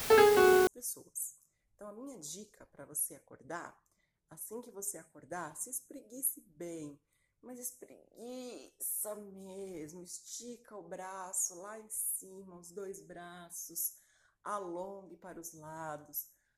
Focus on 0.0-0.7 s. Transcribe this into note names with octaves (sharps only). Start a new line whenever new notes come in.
A4
G#4
F#4